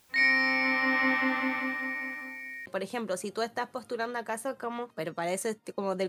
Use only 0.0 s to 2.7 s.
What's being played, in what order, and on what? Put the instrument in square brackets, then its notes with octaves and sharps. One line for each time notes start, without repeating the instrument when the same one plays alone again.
[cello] C4 D4 [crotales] A#6 C#7 D7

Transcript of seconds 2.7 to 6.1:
Por ejemplo, si tú estás postulando a casa como, pero para eso es como del